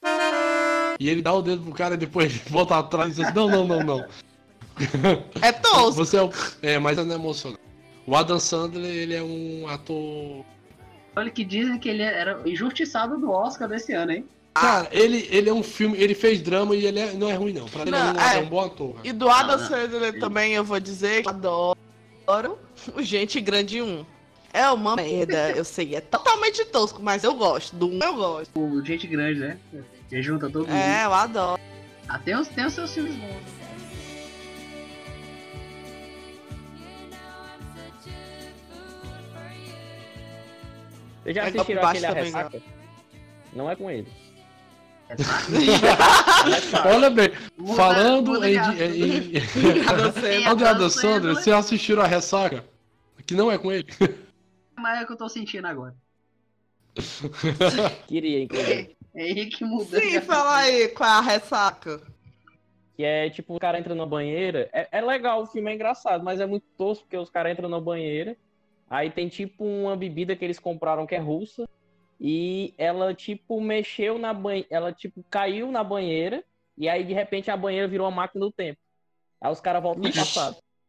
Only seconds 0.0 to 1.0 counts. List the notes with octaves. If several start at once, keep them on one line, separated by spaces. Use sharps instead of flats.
D#4 F4
D#4 F4
D4 E4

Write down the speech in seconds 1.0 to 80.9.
E ele dá o dedo pro cara e depois ele volta atrás e diz assim, não, não, não, não. É tosco. Você é o... É, mas não é emocionante. O Adam Sandler, ele é um ator... Olha que dizem que ele era injustiçado do Oscar desse ano, hein? Cara, ele, ele é um filme, ele fez drama e ele é- não é ruim não. Pra ele Não, é, um, é. é um bom ator. cara. E do Adam Ah. Sandler também eu vou dizer que eu adoro o Gente Grande 1. É uma merda, eu sei, é totalmente tosco, mas eu gosto. Do 1 eu gosto. O Gente Grande, né? Que junta todo mundo. É, eu adoro. Ah, tem, os, tem os seus filmes bons. Vocês já É assistiram aquele A também, Ressaca? Não é com ele. Olha bem, Muda- falando em, em, em. Falando Adam Sandler. vocês assistiram a Ressaca? Que não é com ele. Mas é o que eu tô sentindo agora. Queria, inclusive. É ele que muda. Sim, fala aí, qual é a ressaca? Que é tipo, o cara entra na banheira. É, é legal, o filme é engraçado, mas é muito tosco porque os caras entram na banheira. Aí tem tipo uma bebida que eles compraram que é russa. E ela, tipo, mexeu na banheira. Ela, tipo, caiu na banheira. E aí, de repente, a banheira virou uma máquina do tempo. Aí os caras voltam no passado.